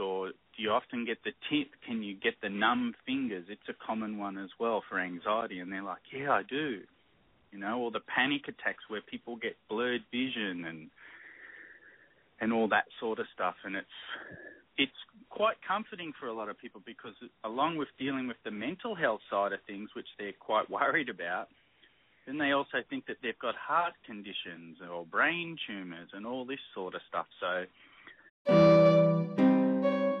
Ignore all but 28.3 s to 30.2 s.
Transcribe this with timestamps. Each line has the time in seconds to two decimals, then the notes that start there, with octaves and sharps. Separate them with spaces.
28.49 E3 G3 B3 D5
29.38 G3 C4 D#4
29.83 C#5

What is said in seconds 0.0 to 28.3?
or do you often get the tip? Can you get the numb fingers? It's a common one as well for anxiety and they're like, yeah, I do. You know, or the panic attacks where people get blurred vision and and all that sort of stuff and it's it's quite comforting for a lot of people because along with dealing with the mental health side of things, which they're quite worried about, then they also think that they've got heart conditions or brain tumours and all this sort of stuff. So,